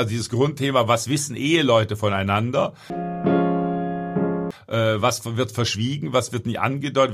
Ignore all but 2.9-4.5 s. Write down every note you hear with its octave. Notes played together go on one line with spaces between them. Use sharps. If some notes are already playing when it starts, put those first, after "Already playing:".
Already playing: F3 G#3 C#4 F4
F3 G#3 C#4 F4
F3 G#3 C#4 F4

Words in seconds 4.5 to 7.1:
Äh, was wird verschwiegen? Was wird nie angedeutet?